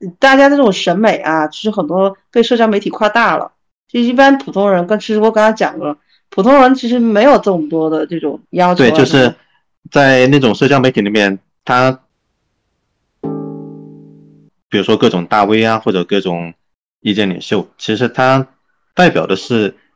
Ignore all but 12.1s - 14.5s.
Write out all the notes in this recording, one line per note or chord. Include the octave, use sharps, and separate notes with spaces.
D#3 G#3 C#4 G4 A4